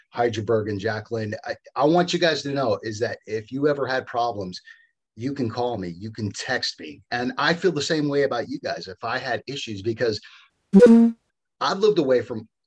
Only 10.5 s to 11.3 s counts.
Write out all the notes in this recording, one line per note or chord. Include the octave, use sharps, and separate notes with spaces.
G3
B4
A#3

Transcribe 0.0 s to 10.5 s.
Hydraberg and Jacqueline, I, I want you guys to know is that if you ever had problems, you can call me, you can text me. And I feel the same way about you guys if I had issues because